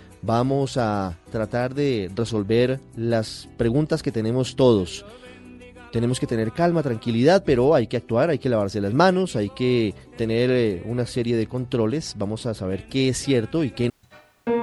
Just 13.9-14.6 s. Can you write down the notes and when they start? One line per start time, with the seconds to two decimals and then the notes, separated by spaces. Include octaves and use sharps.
14.47 A#3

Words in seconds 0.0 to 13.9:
Vamos a tratar de resolver las preguntas que tenemos todos tenemos que tener calma, tranquilidad, pero hay que actuar, hay que lavarse las manos, hay que tener eh, una serie de controles. Vamos a saber qué es cierto y qué